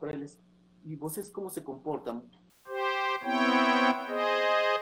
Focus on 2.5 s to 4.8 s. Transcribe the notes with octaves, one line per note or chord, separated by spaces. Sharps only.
G4 C5
B3 C4 E4 C#5 G5
G#4 C5 D#5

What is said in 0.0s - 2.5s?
Para ellos, ¿y vosotros cómo se comportan?